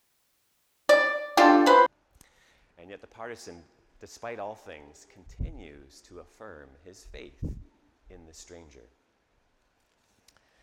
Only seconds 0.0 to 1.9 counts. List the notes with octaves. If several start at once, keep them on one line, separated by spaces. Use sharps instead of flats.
D5
D4 F4 G4 A4
B4 C5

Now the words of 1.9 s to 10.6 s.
And yet the partisan, despite all things, continues to affirm his faith in the stranger.